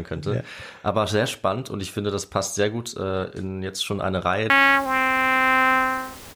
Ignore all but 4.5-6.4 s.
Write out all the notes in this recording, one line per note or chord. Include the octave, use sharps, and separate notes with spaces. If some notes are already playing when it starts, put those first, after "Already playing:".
Already playing: C#4
C4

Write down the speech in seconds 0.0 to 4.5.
könnte. Ja. Aber sehr spannend und ich finde, das passt sehr gut äh, in jetzt schon eine Reihe